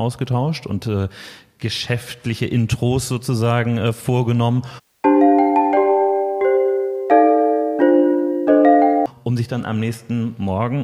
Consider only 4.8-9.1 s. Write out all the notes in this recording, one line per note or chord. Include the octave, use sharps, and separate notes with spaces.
D4 G4 C5 A5
F5
G5
A5
G4 D5 G5
G4 C5
D#4 A4 D5 F5
D4 F4 C5
D4 A4 C5 D#5
F5
G5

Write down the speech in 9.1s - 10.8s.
um sich dann am nächsten Morgen